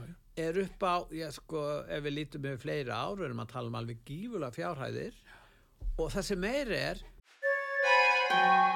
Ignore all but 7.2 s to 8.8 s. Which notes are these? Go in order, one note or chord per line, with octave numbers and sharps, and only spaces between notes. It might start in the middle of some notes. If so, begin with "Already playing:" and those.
C#5 A6
C5 F#5 G#5 B5
F#3 G5 G#5 C#6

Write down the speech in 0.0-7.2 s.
Er upp á, já sko, ef við lítum yfir fleiri ár, við erum að tala um alveg gífulega fjárhæðir og það sem meiri er,